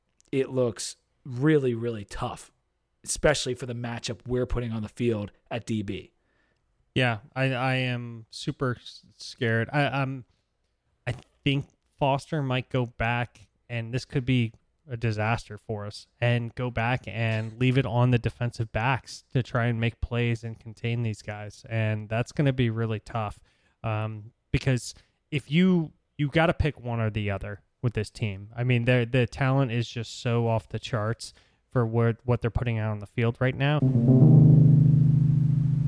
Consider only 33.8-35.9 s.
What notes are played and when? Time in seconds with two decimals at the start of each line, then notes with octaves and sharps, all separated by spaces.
33.82 C3
33.95 A#2
34.08 C3
34.21 D#2 D#3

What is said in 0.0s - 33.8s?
it looks really, really tough, especially for the matchup we're putting on the field at DB. Yeah, I, I am super scared. I, I'm, I think Foster might go back, and this could be a disaster for us and go back and leave it on the defensive backs to try and make plays and contain these guys. And that's going to be really tough um, because if you you got to pick one or the other with this team. I mean, the the talent is just so off the charts for what what they're putting out on the field right now.